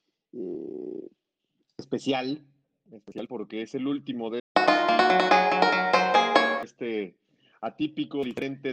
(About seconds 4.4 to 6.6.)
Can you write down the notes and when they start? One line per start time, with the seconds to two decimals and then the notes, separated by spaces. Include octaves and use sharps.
4.56 F#4
4.67 D#4 F4
4.88 A#3
4.99 F#4
5.10 F#3
5.20 F#4
5.31 F#3 G#4
5.52 F#3
5.62 A#4
5.72 F#3
5.93 F#3 C5
6.14 A#3 G#4
6.35 A#3 C#5